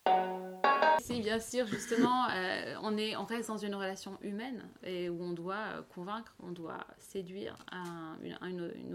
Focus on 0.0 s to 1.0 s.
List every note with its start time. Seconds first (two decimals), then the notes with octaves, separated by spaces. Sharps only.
0.06 F#3
0.64 C#4
0.82 D#4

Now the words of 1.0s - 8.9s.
si, bien sûr. Justement, euh, on, est, on reste dans une relation humaine et où on doit euh, convaincre, on doit séduire une,